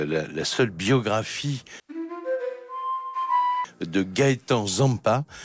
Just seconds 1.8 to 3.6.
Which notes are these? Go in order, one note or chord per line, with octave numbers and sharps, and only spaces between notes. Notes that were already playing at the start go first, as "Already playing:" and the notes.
D4
E4
F4
C5
B4
C6
C6
B5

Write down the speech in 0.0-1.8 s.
seule biographie